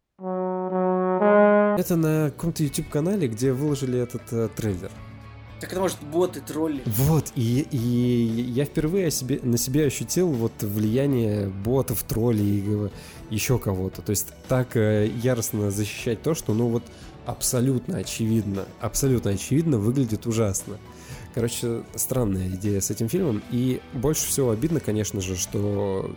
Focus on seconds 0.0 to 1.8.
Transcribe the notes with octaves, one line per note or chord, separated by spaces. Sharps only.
F#3
F#3
G#3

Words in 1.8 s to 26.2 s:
это на каком-то YouTube-канале, где выложили этот э, трейлер. Так это может боты, тролли. Вот, и, и я впервые себе, на себе ощутил вот влияние ботов, троллей и еще кого-то. То есть так э, яростно защищать то, что, ну вот, абсолютно очевидно, абсолютно очевидно выглядит ужасно. Короче, странная идея с этим фильмом. И больше всего обидно, конечно же, что